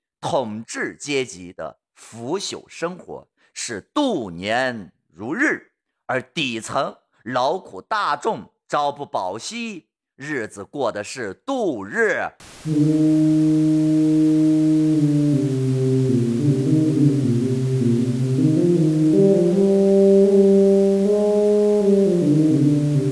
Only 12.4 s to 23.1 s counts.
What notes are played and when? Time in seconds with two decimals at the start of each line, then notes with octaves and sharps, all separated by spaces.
12.65 D#3
12.73 D3
12.80 D#3
14.94 D3
15.33 C3
15.70 C3
15.99 C3
16.09 A#2
16.39 D3
16.47 C3
16.66 D#3
16.85 C3
16.96 D3
17.04 C3
17.18 C3
17.23 A#2
17.41 C3
17.61 C3
17.80 A#2
17.99 C3
18.19 C3
18.38 D#3
18.57 F3
18.76 D#3
18.94 D#3
19.13 G3
19.33 F3
19.53 G3
20.24 G#3
20.29 G3
20.99 G3
21.05 G#3
21.81 G3
22.06 F3
22.22 D3
22.31 D#3
22.51 C3
22.57 D3
22.95 C3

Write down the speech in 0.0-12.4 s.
统治阶级的腐朽生活是度年如日，而底层劳苦大众朝不保夕，日子过的是度日